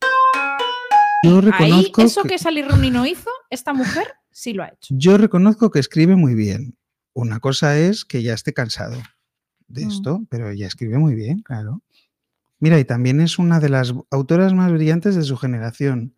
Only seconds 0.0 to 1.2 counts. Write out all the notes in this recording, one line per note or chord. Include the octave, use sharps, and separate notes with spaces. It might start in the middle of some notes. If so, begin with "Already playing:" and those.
C5
C#4
B4
G#5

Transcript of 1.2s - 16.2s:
yo Ahí, eso que- que Sally Rooney no hizo, esta mujer sí lo ha hecho. Yo reconozco que escribe muy bien. Una cosa es que ya esté cansado de Mm. esto, pero ella escribe muy bien, claro. Mira, y también es una de las autoras más brillantes de su generación.